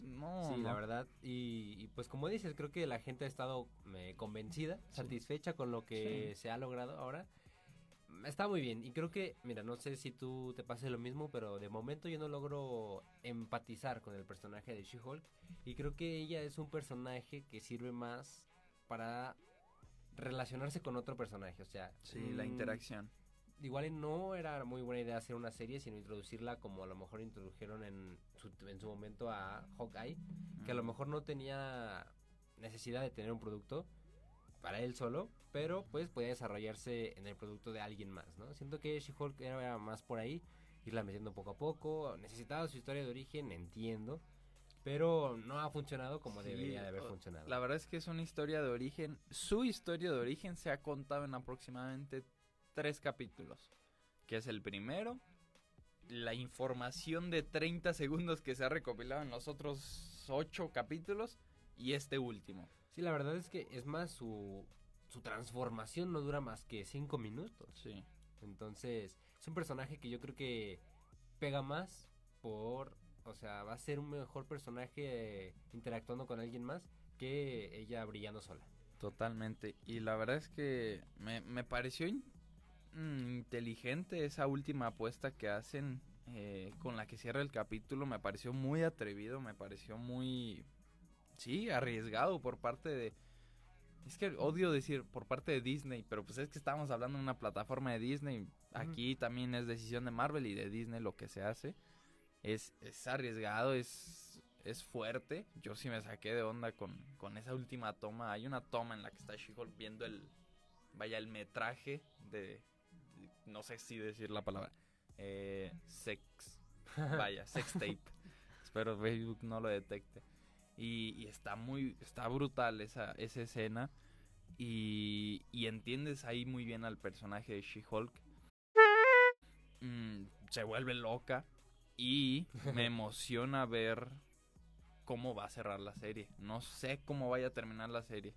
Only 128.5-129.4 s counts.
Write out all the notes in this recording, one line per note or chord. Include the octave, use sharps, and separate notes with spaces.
A4
G#4
A4
C5
B4